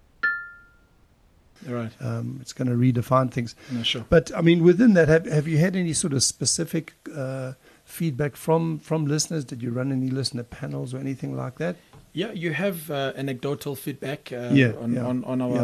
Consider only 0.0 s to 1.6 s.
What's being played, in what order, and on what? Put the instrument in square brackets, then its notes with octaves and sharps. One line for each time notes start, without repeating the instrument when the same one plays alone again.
[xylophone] F6 A6